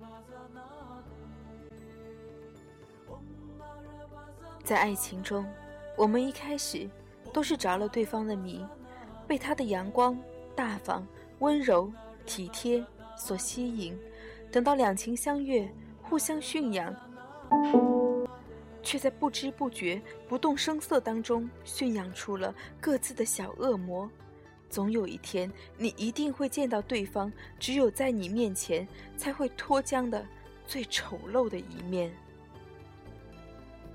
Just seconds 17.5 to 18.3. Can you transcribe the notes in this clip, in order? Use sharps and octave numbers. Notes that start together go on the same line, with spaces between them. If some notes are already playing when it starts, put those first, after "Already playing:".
D4 A5
B3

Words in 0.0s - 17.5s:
在爱情中，我们一开始都是着了对方的迷，被他的阳光、大方、温柔、体贴所吸引，等到两情相悦，互相驯养。